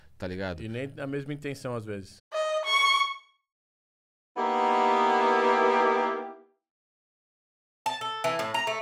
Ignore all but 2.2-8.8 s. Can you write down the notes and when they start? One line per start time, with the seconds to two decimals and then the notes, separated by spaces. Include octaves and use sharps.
2.33 D#5
2.65 C#6
4.37 A#3 B3 D#4 E4 G4 B4
7.86 A5
8.01 A4
8.24 E3
8.39 A2
8.54 A#5
8.67 A3